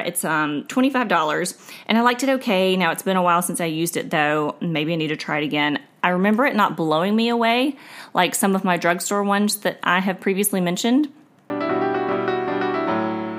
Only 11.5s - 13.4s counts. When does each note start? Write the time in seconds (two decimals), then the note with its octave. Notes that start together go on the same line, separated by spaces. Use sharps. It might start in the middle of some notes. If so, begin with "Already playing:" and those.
Already playing: B2 G3 D4
11.61 E4
11.69 B2 G3 F#4
11.81 G4
11.94 F#4
12.08 B2 G3 E4
12.28 F#4
12.47 B2 G3 D4
12.61 F#4
12.74 E4
12.87 A2 F#3